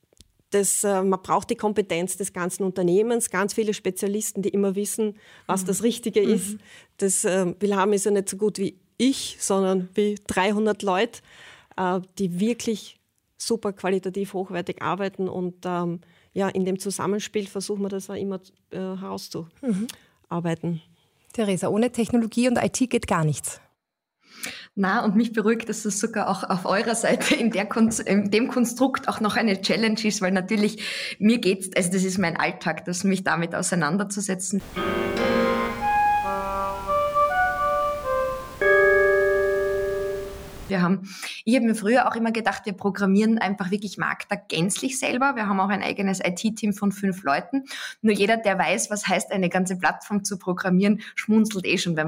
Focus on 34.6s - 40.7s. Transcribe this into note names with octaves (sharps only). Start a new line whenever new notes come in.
E2 A2 F#3 G3 F4 D#6
A#2 G#3 A#3 C4 C6
G#5
G3
D5
D5
F#5
D5
C5
G4 G#4 D5 G#6 C#7